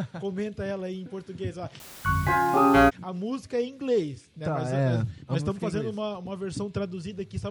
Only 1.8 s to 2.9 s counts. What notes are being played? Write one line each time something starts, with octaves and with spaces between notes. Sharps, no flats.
G1 F2 C#6 F#6
C#3 F3 F4 C5 G#5 B6
C#4 G4 G#4 A5 D#6
A#1 C#3 F3